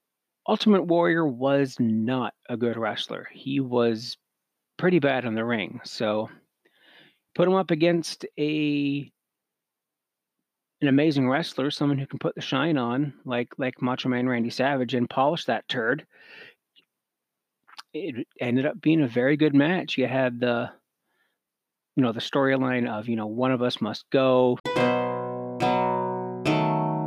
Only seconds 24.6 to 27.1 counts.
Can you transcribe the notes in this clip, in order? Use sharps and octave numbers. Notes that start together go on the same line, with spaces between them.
B4
B2 F#3 B3 C5
B2 F#3 B3
D#3 F#3 A3